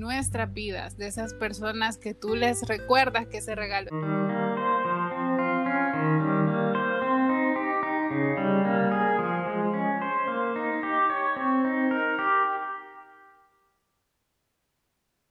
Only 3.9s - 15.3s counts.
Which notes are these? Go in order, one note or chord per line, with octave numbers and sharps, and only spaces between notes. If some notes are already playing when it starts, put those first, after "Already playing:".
Already playing: D#3
G3
A#3
C5
F3
C4
F4
C#4
D#3
G3
A#3
C5
C4
D#4
G4
D#4
C#3
G3
A#3
G#4
F3
G#3
C#4
C5
A#3
D#4
G4
C#5
C4
D#4
A#4
G4